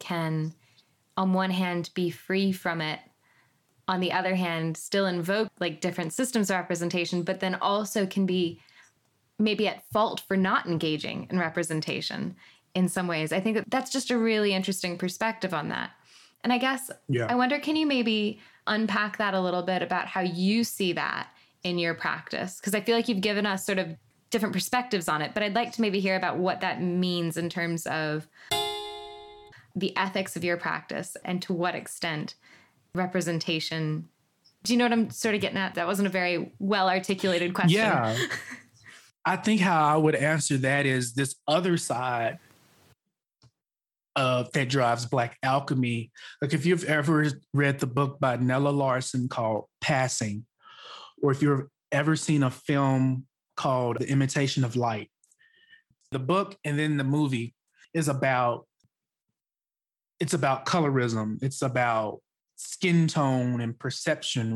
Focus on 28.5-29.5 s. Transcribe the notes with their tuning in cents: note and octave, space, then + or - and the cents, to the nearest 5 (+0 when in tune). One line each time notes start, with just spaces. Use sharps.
F4 -5 G#4 +0 F5 -10